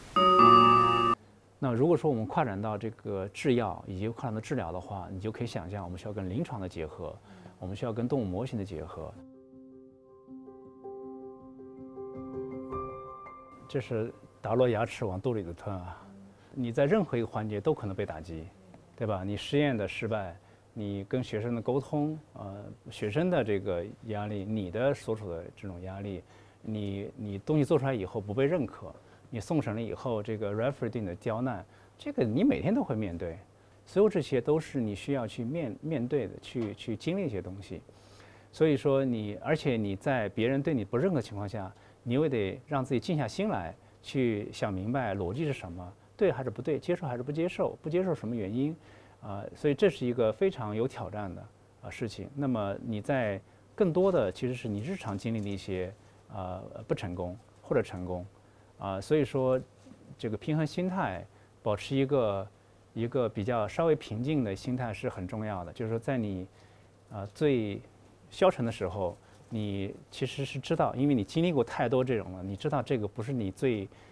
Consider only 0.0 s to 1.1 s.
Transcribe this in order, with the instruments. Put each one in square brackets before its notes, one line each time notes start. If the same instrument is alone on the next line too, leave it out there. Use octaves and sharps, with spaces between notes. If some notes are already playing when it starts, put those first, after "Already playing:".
[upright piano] F#3 [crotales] D#6
[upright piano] A#2 [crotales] D6